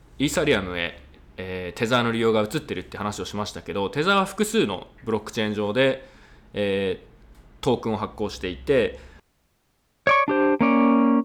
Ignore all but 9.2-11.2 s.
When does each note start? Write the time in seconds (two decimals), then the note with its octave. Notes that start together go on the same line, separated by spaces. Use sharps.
10.07 C#5 D5 C#6
10.28 D4 G4 C5
10.61 A#3 C#4 D5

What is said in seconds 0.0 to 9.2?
イーサリアムへ、えー、テザーの利用が移ってるって話をしましたけど、テザーは複数のブロックチェーン上で、えー、トークンを発行していて、